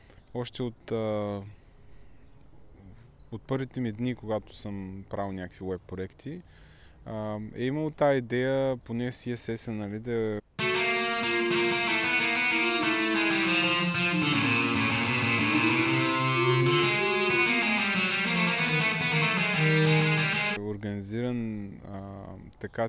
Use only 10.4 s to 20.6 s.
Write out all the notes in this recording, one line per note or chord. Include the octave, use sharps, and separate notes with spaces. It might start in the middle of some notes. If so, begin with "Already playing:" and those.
A3 F#4
A#3
A#3 F4
A3
A#3
A#3
A3 E4
B3
A#3
B3
A#3 E4
F4
F4
D#4
A3 E4
G#3
G3
F#3
F3
F3
F3
D#4
D3 D4
A2 C#4
A#2 C4
C#4
A2
A#2
B2
A#2
A2 D4
D#4
A#2
E4
B2
C3
F4
F#4
F4
D3
G#3
G4
F#4
F#4
B3 F4
A#3 B3
G#3 A3
G3 G#3
F#3 G3
F#3 G3
F3 A#3
A3
A#3
E3 B3
D#3 B3
E3 A3
E3 B3
D#3 A#3
E3 A3
F#3
G#3
D#3 G3
G#3
G#3
G3
G#3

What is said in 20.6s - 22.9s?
организиран а, така,